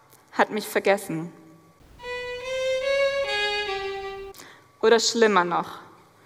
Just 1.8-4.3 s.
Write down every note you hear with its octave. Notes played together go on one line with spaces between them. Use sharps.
B4
C5
C#5
G#4
G4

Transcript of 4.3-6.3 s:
Oder schlimmer noch,